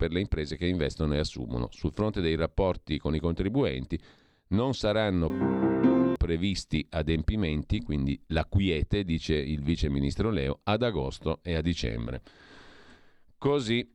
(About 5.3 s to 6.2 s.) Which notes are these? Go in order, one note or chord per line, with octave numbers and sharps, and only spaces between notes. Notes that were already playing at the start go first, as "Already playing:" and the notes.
Already playing: G2 C4
C2
C2
F3 C4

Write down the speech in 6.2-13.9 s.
previsti adempimenti, quindi la quiete, dice il vice ministro Leo, ad agosto e a dicembre. Così